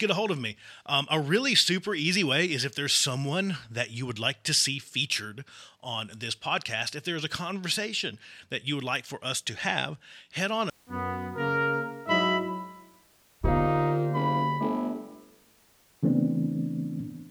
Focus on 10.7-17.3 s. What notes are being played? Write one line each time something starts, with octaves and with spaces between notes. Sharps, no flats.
F#2 B3
C#3 A#3 A#4
G#2 F#3 E4 D#5 E5 B5
A#2 D3 B3 D#4 G4 C5 F5
F#1 B5
G1 A3 A4
C#3 E3 A3 B3 C4 D4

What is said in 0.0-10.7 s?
get a hold of me. Um, a really super easy way is if there's someone that you would like to see featured on this podcast, if there's a conversation that you would like for us to have, head on